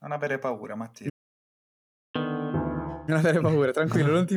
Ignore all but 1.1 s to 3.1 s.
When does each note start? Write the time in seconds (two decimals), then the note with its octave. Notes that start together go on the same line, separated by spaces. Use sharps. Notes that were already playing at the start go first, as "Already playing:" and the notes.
2.16 D3 D#3 B3
2.54 D2 E3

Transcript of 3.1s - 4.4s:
Non avere paura, tranquillo, non ti